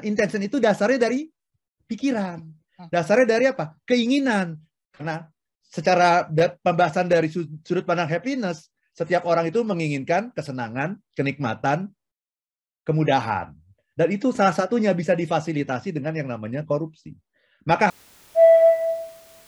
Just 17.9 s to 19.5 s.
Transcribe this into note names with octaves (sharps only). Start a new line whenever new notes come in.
E5